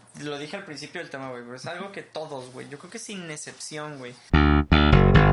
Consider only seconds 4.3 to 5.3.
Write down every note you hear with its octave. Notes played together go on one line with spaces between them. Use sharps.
D2
D2
F#1
G1